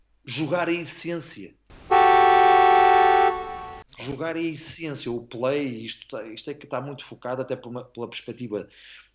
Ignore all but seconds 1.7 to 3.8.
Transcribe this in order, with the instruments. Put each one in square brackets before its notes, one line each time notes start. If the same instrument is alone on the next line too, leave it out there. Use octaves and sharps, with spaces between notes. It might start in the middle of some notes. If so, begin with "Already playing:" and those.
[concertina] F#4 G4 A4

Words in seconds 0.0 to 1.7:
jogar a essência.